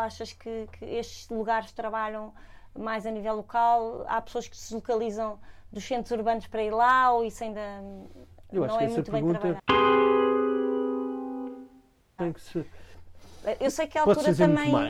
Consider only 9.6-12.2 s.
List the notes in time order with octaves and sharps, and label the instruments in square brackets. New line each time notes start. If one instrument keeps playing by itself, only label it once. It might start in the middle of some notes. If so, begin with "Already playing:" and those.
[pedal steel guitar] C4 G4 G#4 B4 C6